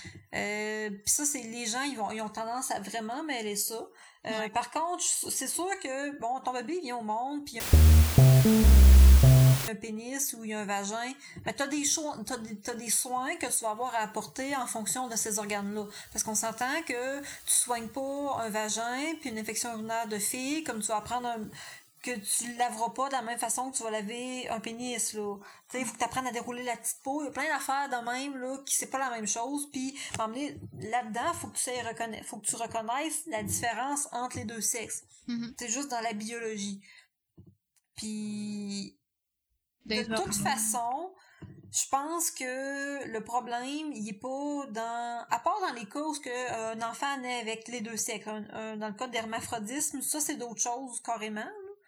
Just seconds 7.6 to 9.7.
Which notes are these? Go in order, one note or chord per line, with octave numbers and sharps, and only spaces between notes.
D#2
C3
A3
C2
C3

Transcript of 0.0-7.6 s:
Euh, puis ça c'est les gens ils vont ils ont tendance à vraiment mêler ça. Euh, par contre, c'est sûr que bon, ton bébé vient au monde, puis il y